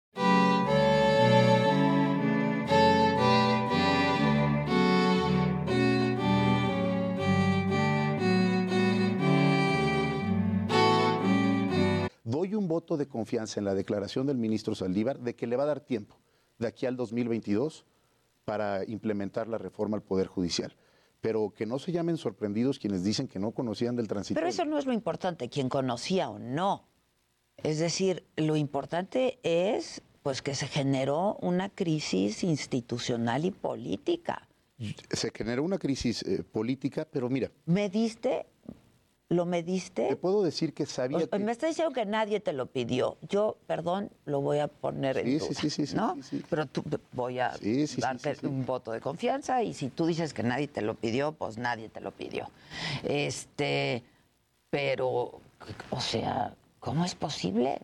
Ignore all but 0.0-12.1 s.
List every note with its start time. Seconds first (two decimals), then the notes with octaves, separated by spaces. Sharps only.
0.16 C#3 F#3 A3 G4 B4
0.66 D2 D3 G3 A4 C#5
1.17 B2 F#3 A3 D4
1.66 D3 G3 C#4 E4
2.16 C#3 E3 A3 D4
2.67 F#2 C#3 E3 A3 A4 C#5
3.17 B2 A3 D4 G4 B4
3.67 F#2 C#3 E3 B3 D4 G4 B4
4.17 D2 D3 A3 D4
4.67 C#3 F#3 B3 F#4 A4
5.18 E2 D3 F#3
5.67 B2 A3 C#4 F#4
6.18 E2 B2 G3 B3 D4 G4
6.69 A2 F#3 C#4
7.18 G2 D3 F#3 G4
7.68 D3 A3 D4 G4
8.19 A2 F#3 B3 F#4
8.69 A2 G3 B3 F#4
9.19 D3 F#3 C#4 E4 G4
9.69 D2 C#3 E3
10.20 G2 F#3 A3
10.69 A2 E3 B3 E4 F#4 A4
11.20 A2 G3 C#4 G4
11.70 G2 E3 B3 D4 F#4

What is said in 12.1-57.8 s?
Doy un voto de confianza en la declaración del ministro Saldívar de que le va a dar tiempo de aquí al 2022 para implementar la reforma al Poder Judicial. Pero que no se llamen sorprendidos quienes dicen que no conocían del transitorio. Pero eso no es lo importante, quién conocía o no. Es decir, lo importante es pues que se generó una crisis institucional y política. Se generó una crisis eh, política, pero mira, ¿Mediste? ¿Lo mediste? te puedo decir que sabía O- que... Me está diciendo que nadie te lo pidió. Yo, perdón, lo voy a poner en Sí, duda, sí, sí, sí, sí, ¿no? sí, sí. Pero tú voy a Sí, sí, sí, darte un voto de confianza y si tú dices que nadie te lo pidió, pues nadie te lo pidió. Este, pero, o sea, ¿cómo es posible?